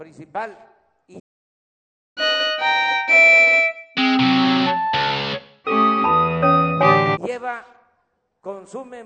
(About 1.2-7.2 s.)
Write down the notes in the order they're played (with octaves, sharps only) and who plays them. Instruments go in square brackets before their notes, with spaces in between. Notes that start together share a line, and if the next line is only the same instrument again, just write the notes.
[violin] D#5 F#6
G5 A#5
E5 D7
[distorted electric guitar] G#3 [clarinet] C4
[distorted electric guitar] C3 F#3
[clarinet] A5
[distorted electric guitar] C#2
[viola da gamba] A3 C#4 G4 [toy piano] A4 [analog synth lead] D#6
[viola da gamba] E2 E3 [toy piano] A5 B5
[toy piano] C#4 C#5 [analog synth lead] D#6
[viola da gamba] A2 D3 G4 [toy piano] F#4 C#5 G#5